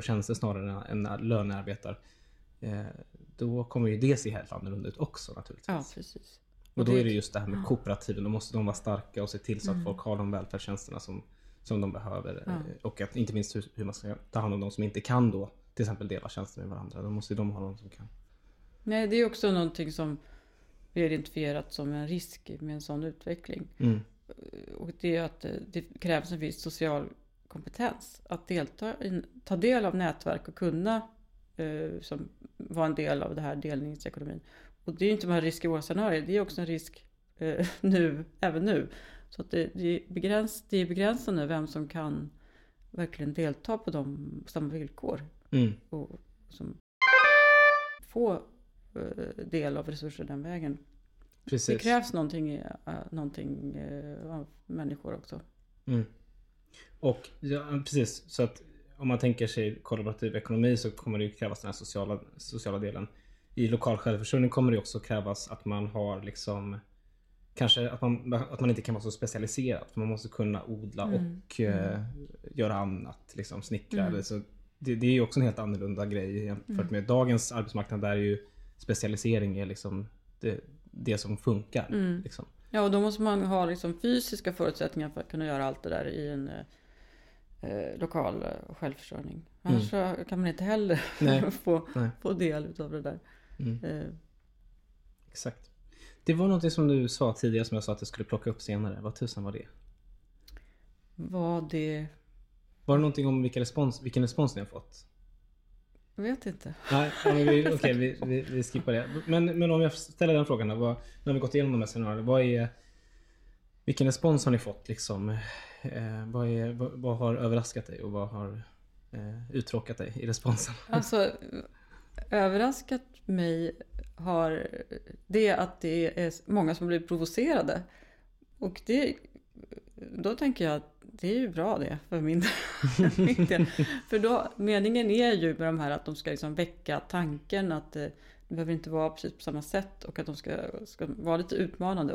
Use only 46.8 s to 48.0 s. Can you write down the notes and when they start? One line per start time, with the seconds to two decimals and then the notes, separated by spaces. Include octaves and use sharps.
47.02 C6
47.07 G5
47.13 C5
47.18 D#6
47.24 D5